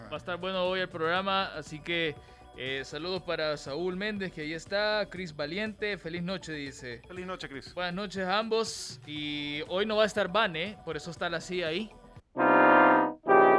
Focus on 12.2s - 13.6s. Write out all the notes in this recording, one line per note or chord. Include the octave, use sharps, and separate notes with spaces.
C3 G3 B3 D4 D#4 F4
A#1 C#3 E3 D#4 G4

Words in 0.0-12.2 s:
Va a estar bueno hoy el programa. Así que eh, saludos para Saúl Méndez, que ahí está. Cris Valiente, feliz noche, dice. Feliz noche, Chris. Buenas noches a ambos. Y hoy no va a estar Vane, por eso está la silla ahí.